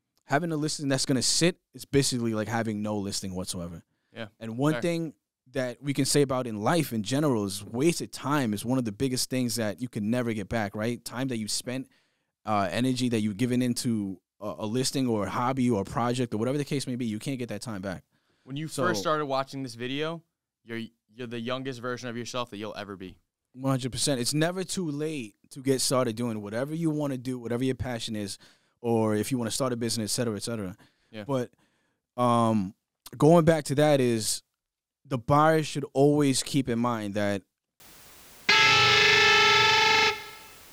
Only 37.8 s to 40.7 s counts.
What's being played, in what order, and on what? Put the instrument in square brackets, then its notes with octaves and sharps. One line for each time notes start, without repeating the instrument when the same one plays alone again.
[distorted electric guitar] G#4 A4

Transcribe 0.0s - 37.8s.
having a listing that's going to sit is basically like having no listing whatsoever. Yeah. And one Fair. thing that we can say about in life in general is wasted time is one of the biggest things that you can never get back, right? Time that you spent, uh, energy that you've given into a, a listing or a hobby or a project or whatever the case may be, you can't get that time back. When you So- first started watching this video, you're you're the youngest version of yourself that you'll ever be. One hundred percent. It's never too late to get started doing whatever you want to do, whatever your passion is, or if you want to start a business, et cetera, et cetera. Yeah. But um, going back to that is the buyer should always keep in mind that